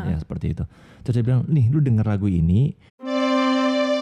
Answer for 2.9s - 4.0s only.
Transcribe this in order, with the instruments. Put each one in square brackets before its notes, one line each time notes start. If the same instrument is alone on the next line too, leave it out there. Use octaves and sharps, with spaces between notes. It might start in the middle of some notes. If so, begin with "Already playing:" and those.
[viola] C4 [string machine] D5